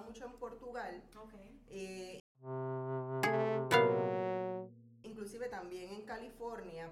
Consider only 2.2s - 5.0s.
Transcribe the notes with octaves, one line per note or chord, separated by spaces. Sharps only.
C3
A3 G#4
A#2 F#3 B3 F5